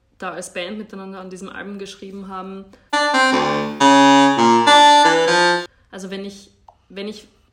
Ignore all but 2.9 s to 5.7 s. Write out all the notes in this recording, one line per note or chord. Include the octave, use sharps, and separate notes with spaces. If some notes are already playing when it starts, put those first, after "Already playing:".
D4
C4
D2
C#3
A#2
D4
E3
F3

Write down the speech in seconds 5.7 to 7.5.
also wenn ich, wenn ich